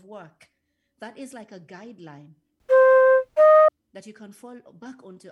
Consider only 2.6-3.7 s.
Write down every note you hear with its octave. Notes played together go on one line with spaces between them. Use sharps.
C5
D#5